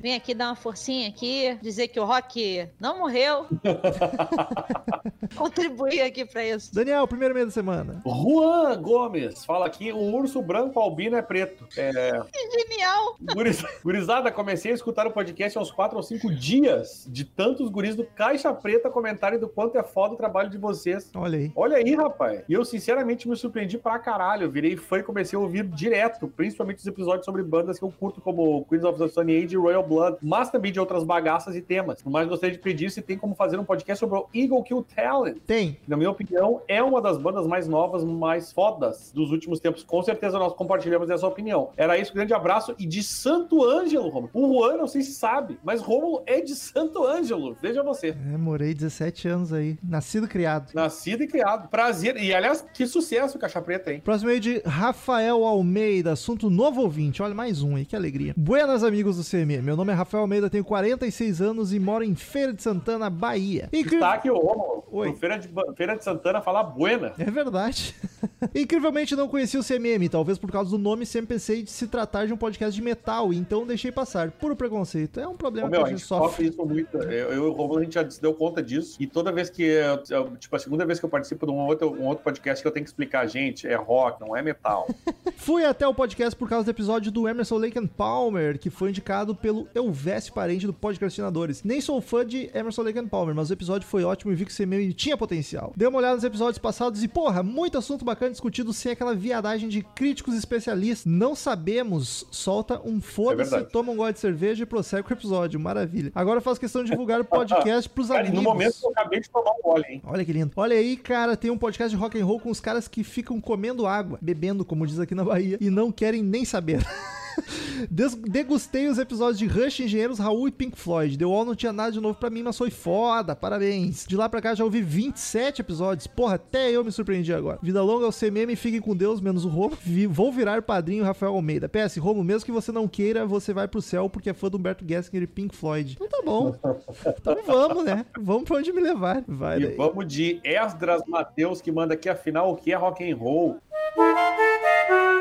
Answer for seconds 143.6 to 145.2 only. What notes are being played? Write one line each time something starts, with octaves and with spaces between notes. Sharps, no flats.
D#5
E4 A4
F5 C6
A4
D#5 F5
F#4